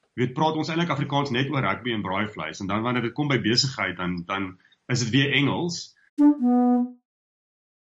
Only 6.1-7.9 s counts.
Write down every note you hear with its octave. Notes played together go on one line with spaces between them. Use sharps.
D4
B3